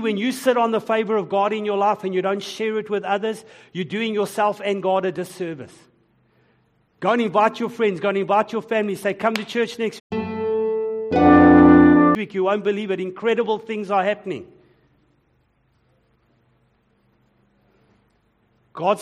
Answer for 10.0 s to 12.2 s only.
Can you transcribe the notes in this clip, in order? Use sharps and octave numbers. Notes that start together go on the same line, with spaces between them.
A3
F2 D4 B4 F#5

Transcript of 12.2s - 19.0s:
week. You won't believe it. Incredible things are happening. God's